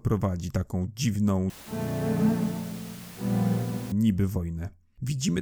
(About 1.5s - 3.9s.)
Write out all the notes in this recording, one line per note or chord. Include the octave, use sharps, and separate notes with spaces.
F2 A#2 D3 G#3 A3
F1 A#1 A#2 F3 G3 B3